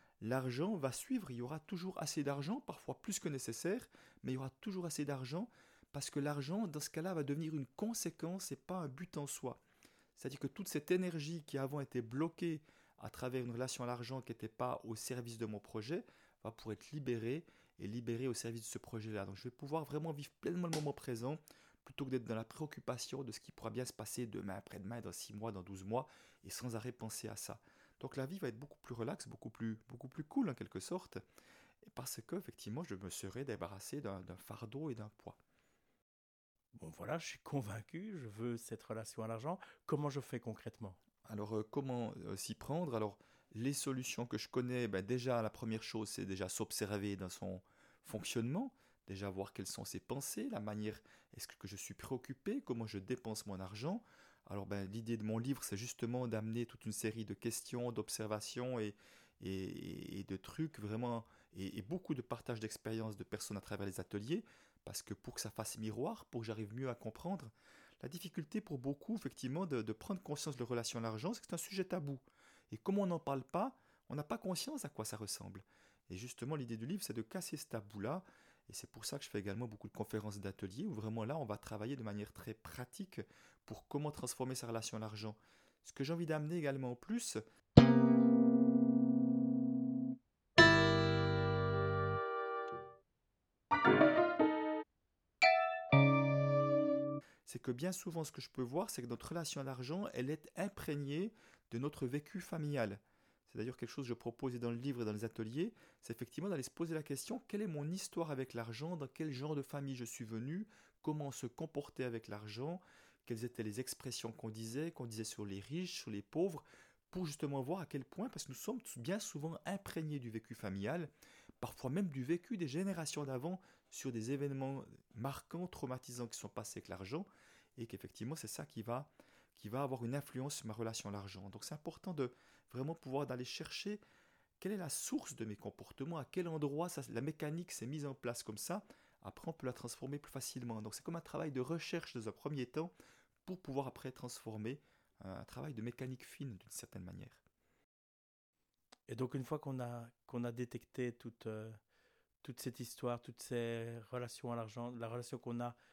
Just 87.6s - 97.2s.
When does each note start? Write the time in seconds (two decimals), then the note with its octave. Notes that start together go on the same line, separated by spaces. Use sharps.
87.77 C3 A#3 B3
90.58 G1 E4 G4 A#4 D5 A6
93.71 A#5 D6 F#6 B6
93.85 G#1 G#2 C#3 F#4 F6 A6
94.01 D#4 D5 E5
94.16 F4 D#5
94.39 D#4 A4
95.42 E5 F#5 E6 A6 D7
95.92 C#3 D#4 D5 D6